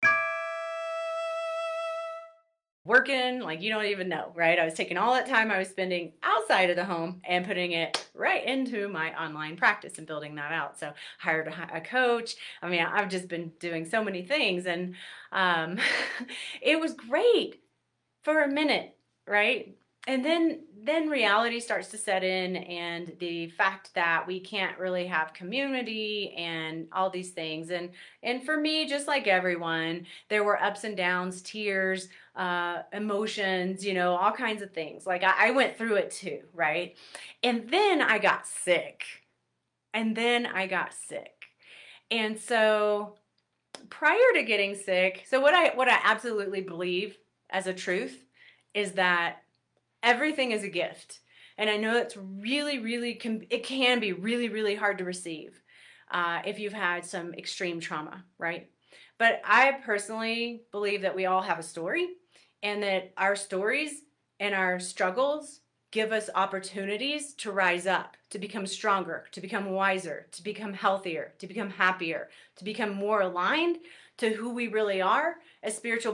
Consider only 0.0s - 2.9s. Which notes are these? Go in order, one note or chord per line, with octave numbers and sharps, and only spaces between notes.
E5 D6 G#6 D7